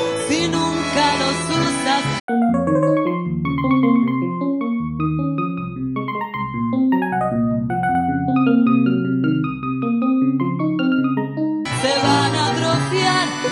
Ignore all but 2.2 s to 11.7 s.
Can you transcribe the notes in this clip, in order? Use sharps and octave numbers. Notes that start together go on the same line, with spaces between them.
A#3 F#5
F5
F2
C#5
D#3 C#5
C5
D#4 C#5
C#6
F3 C6
D#2
C#3 C#6
C6
C4
C#6
A#3 C6
C#6
C3 C6
F3
C#4
A#3 C#6
D#2
D#3 D#6
C#4
F3 D#6
C2 D#6
C3
G#3 C#6
C6
G#3
A#5
C2 C6
A#2
C4
F#3 A#5
G#5
C2 F#5
D#5
A#2
C2
F3 F#5
F#5
F2
F#5
C#3
C4
D#6
A#3 F6
C3 D#6
F#3 F6
C3
D#3 F6
C2 D#6
C3 D#6
A#3 D#6
C4 D#6
C#3
F3 C6
D#4 C#6
C4 F6
F6
C#3
D#6
G#3 A#5
D#4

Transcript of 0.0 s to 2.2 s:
Si nunca los usas,